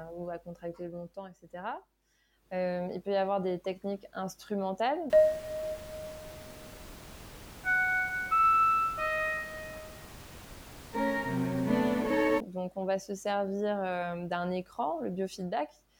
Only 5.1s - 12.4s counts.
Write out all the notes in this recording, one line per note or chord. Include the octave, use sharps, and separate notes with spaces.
D#5
F#5
E6
D#5
A3 C#4 A#4
C3 F#3
A3 B3 D4
D#4 A4 C#5